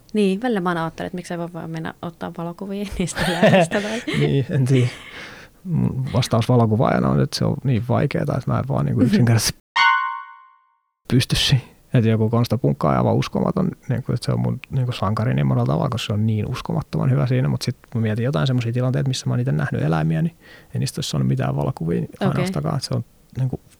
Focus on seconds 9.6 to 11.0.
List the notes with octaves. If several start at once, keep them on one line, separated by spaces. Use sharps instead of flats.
A#5 C6 C#6 F#6